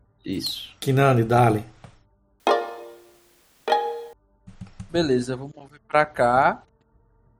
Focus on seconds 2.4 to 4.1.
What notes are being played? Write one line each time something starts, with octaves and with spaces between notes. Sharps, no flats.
F4 A#4 D5
A#4 D#5 G#5